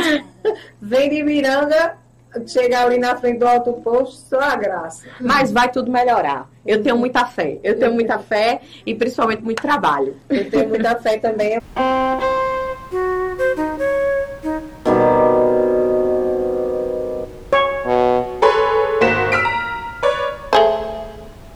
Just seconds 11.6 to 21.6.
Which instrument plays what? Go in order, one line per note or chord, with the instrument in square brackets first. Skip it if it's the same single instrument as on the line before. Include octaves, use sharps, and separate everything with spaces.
[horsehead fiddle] C4
C5
[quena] F#4
C5
D#4
C#5
D#4
[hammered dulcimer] B2 D#3 G3 C4
[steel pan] C#5
[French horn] B2
[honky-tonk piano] G#4 A4 B4 C#5 B5 C6
G#1 A#3 F#4 C5 B6 E7
E6 F6 B6 D7
A#5
B4 C#5 D5
[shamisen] A3 G#4 C5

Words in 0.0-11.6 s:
Vem de Miranda, chegar ali na frente do alto posto, só a graça. Mas vai tudo melhorar. Eu tenho muita fé. Eu tenho muita fé e principalmente muito trabalho. Eu tenho muita fé também.